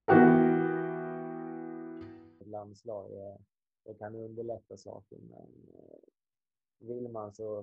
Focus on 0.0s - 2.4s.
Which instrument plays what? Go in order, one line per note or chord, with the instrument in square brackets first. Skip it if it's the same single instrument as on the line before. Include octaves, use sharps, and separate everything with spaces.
[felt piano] E3 B3 F#4 G4 A#4